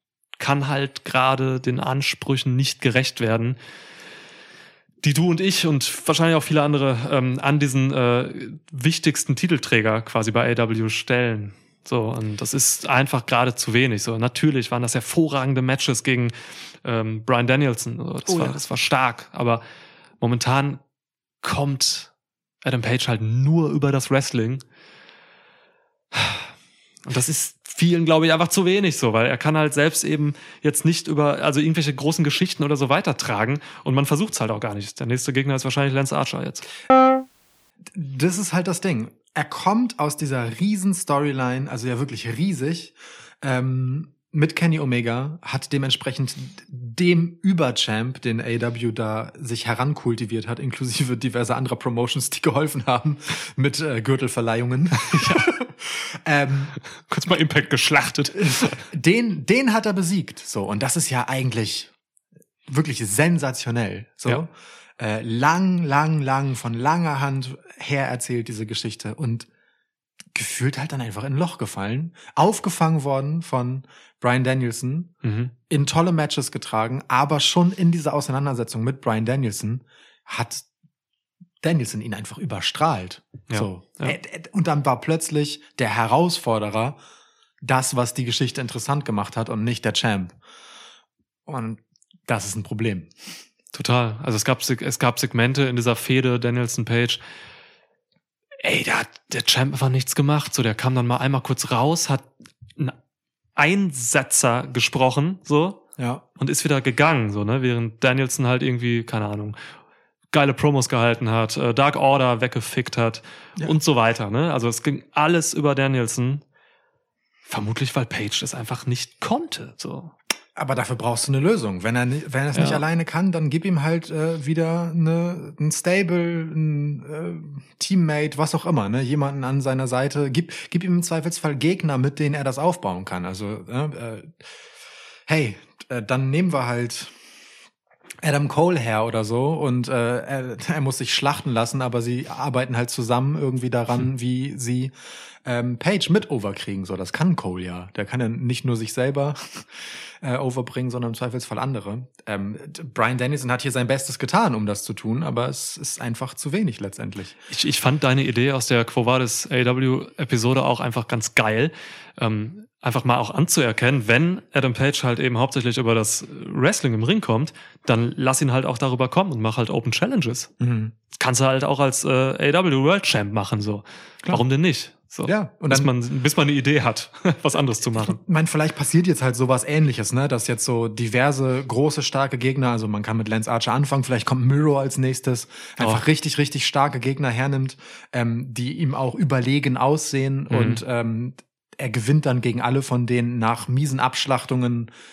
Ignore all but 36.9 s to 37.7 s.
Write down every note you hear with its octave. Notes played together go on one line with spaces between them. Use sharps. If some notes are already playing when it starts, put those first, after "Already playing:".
Already playing: C4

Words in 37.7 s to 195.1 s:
das ist halt das Ding. Er kommt aus dieser riesen Storyline, also ja wirklich riesig, ähm, mit Kenny Omega, hat dementsprechend dem Überchamp, den AW da sich herankultiviert hat, inklusive diverser anderer Promotions, die geholfen haben mit äh, Gürtelverleihungen. ähm, Kurz mal Impact geschlachtet. den, den hat er besiegt. So, und das ist ja eigentlich wirklich sensationell. So. Ja. Äh, lang, lang, lang, von langer Hand her erzählt diese Geschichte. Und gefühlt halt dann einfach in ein Loch gefallen, aufgefangen worden von Brian Danielson, Mhm. in tolle Matches getragen, aber schon in dieser Auseinandersetzung mit Brian Danielson hat Danielson ihn einfach überstrahlt. Ja, So. ja. Äh, Und dann war plötzlich der Herausforderer das, was die Geschichte interessant gemacht hat und nicht der Champ. Und das ist ein Problem. Total. Also es gab, es gab Segmente in dieser Fehde Danielson Page. Ey, da hat der Champ einfach nichts gemacht. So, der kam dann mal einmal kurz raus, hat einen Einsatzer gesprochen, so, Ja. und ist wieder gegangen, so, ne, während Danielson halt irgendwie, keine Ahnung, geile Promos gehalten hat, äh, Dark Order weggefickt hat Ja. und so weiter, ne? Also es ging alles über Danielson. Vermutlich, weil Page das einfach nicht konnte, so. Aber dafür brauchst du eine Lösung. Wenn er, wenn er es nicht Ja. alleine kann, dann gib ihm halt äh, wieder eine, ein Stable, ein äh, Teammate, was auch immer, ne? Jemanden an seiner Seite. Gib, gib ihm im Zweifelsfall Gegner, mit denen er das aufbauen kann. Also, äh, äh, hey, äh, dann nehmen wir halt Adam Cole her oder so und äh, er, er muss sich schlachten lassen, aber sie arbeiten halt zusammen irgendwie daran, wie sie ähm, Page mit overkriegen. So, das kann Cole ja. Der kann ja nicht nur sich selber äh, overbringen, sondern im Zweifelsfall andere. Ähm, Brian Dennison hat hier sein Bestes getan, um das zu tun, aber es ist einfach zu wenig letztendlich. Ich, ich fand deine Idee aus der Quo Vadis AW-Episode auch einfach ganz geil. Ähm, einfach mal auch anzuerkennen, wenn Adam Page halt eben hauptsächlich über das Wrestling im Ring kommt, dann lass ihn halt auch darüber kommen und mach halt Open Challenges. Mhm. Das kannst du halt auch als äh, AW World Champ machen, so. Klar. Warum denn nicht? So. Ja, und bis dann- man, bis man eine Idee hat, was anderes zu machen. Ich meine, vielleicht passiert jetzt halt sowas ähnliches, ne? Dass jetzt so diverse große, starke Gegner, also man kann mit Lance Archer anfangen, vielleicht kommt Miro als nächstes, einfach Oh. richtig, richtig starke Gegner hernimmt, ähm, die ihm auch überlegen aussehen Mhm. und ähm, er gewinnt dann gegen alle von denen nach miesen Abschlachtungen